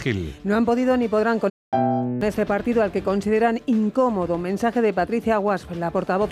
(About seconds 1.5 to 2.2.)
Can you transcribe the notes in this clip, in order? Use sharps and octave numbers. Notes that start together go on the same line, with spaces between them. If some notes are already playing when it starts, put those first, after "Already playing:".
B2 E5 G5